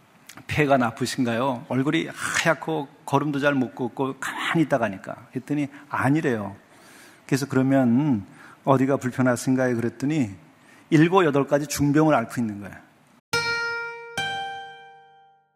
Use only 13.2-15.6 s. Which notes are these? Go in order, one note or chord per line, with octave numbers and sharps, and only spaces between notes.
A#4
G5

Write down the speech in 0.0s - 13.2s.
폐가 나쁘신가요? 얼굴이 하얗고 걸음도 잘 못 걷고 가만히 있다 가니까. 했더니 아니래요. 그래서 그러면 어디가 불편하신가요? 그랬더니 일곱, 여덟 가지 중병을 앓고 있는 거예요.